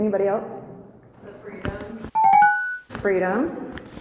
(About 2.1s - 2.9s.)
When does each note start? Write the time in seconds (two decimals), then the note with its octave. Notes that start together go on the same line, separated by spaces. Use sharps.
2.15 A5
2.24 G5
2.33 G#5
2.42 F#6